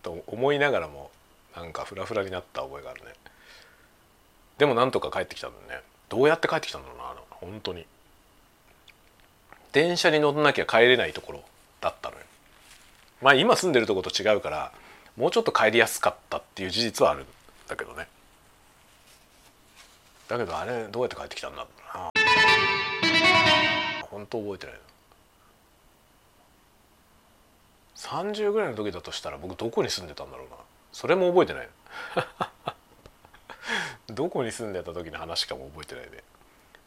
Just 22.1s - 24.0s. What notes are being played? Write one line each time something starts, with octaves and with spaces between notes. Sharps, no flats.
A4
B4
A4
G4
E4
E4
F#4
E4
D#4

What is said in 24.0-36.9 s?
本当覚えてない。30ぐらいの時だとしたら僕どこに住んでたんだろうな。それも覚えてない。どこに住んでた時の話かも覚えてないで